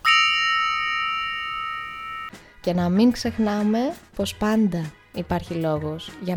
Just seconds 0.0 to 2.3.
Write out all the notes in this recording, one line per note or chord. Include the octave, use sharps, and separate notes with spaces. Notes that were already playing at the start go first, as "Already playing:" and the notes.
D#6 E6 A#6 C#7 D7 F7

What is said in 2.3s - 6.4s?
Και να μην ξεχνάμε πως πάντα υπάρχει λόγος για